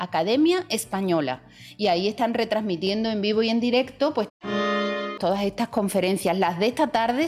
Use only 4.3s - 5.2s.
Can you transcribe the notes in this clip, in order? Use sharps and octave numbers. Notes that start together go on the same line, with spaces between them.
G#3 C#4 F4 A4 D5 D#5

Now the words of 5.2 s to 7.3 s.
todas estas conferencias. Las de esta tarde